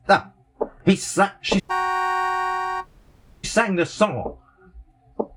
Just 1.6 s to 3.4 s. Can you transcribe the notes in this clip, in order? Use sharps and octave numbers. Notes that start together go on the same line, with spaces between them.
F#4 G5 A#5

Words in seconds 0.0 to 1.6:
uh, he sa- she